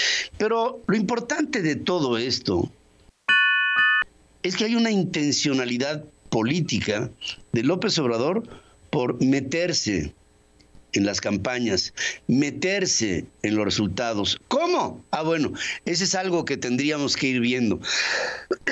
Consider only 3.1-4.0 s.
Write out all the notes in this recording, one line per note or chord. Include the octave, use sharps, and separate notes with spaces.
C#6 F#6 A6 D#7 F#7
D#6 F#6 A6 D#7 F#7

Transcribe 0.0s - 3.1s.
Pero lo importante de todo esto